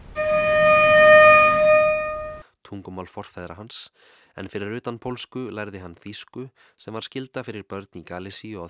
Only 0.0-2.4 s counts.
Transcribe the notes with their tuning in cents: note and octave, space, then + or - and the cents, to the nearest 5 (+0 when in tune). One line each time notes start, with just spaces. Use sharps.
D#5 -25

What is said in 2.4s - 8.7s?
tungumál forfæðra hans, en fyrir utan pólsku lærði hann þýsku sem var skilda fyrir börn í Galísíu á